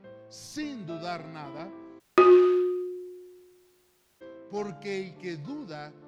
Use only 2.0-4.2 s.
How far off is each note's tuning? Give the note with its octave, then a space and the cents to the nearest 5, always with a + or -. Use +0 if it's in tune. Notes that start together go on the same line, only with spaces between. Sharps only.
F#4 -40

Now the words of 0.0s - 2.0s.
sin dudar nada,